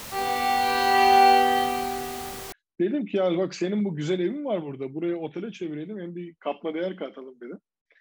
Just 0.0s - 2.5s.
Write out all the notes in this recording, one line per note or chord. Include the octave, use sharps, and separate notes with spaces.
B3 G4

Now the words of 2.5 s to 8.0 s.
Dedim ki ya bak senin bu güzel evin var burada. Burayı otele çevirelim hem bir katma değer katalım dedim.